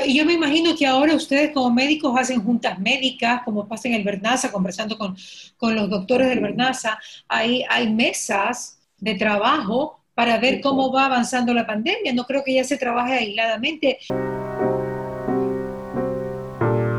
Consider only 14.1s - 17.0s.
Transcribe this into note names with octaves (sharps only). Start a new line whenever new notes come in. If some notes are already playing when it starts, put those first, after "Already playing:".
Already playing: C3 G3 C4 D#4 F#4
C3 G3 C4 D#4 F#4
C3 G3 C4 F#4
C3 G3 C4 F#4
A#2 G3 D4 A4